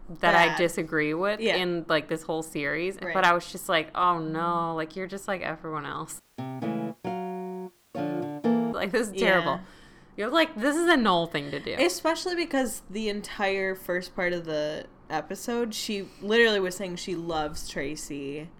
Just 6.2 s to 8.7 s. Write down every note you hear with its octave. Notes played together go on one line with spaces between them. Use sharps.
C3
C#3 E3 G#3 A3 C#4 E4
F#3 F5
D3 F3 F4 C#5
D3
E3 A#3 A4 B4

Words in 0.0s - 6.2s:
that I disagree with Yeah. in like this whole series. Right. But I was just like, oh no, like you're just like everyone else.